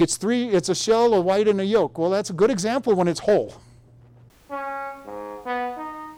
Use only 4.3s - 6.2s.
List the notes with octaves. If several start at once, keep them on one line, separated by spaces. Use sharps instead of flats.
C#4
G#2
B3
D#4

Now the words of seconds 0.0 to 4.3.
It's three, it's a shell, a white, and a yolk. Well, that's a good example when it's whole.